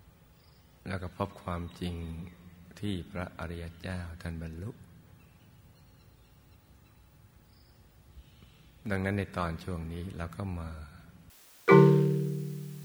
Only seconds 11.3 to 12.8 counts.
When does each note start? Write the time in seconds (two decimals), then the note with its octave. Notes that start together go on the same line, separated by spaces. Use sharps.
11.68 D3 F#3 E4 G4 A#4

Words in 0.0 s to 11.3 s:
แล้วก็พบความจริงที่พระอริยเจ้าท่านบรรลุดังนั้นในตอนช่วงนี้เราก็มา